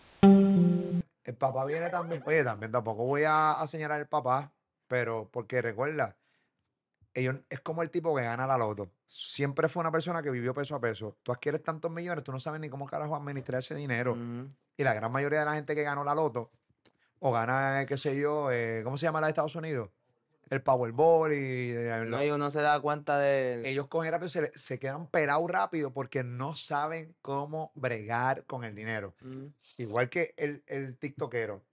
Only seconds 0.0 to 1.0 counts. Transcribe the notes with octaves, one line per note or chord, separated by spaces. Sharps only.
G3
F3